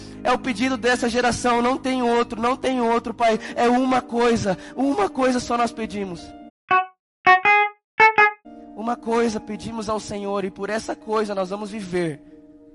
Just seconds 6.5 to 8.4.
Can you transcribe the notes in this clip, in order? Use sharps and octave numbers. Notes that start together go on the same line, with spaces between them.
F#4
F#4
G#4
A4
G#4